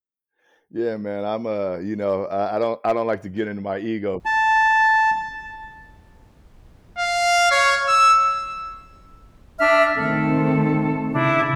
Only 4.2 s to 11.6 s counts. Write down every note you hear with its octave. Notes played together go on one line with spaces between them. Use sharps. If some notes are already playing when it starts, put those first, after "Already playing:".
A5
F5
C#5
E6
D4 E5 F6
D#3 A3 C4 A4
C#3 D4 E4